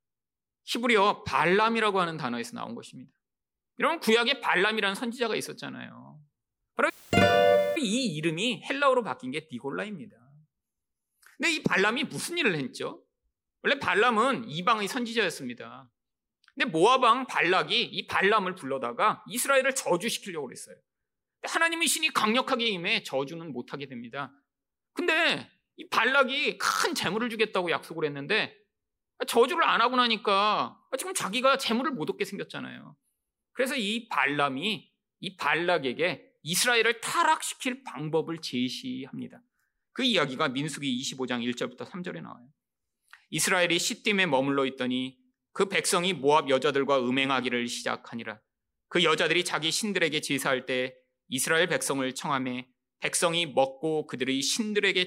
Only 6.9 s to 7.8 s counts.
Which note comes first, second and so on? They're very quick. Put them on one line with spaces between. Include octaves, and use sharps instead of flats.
F5 B4 D5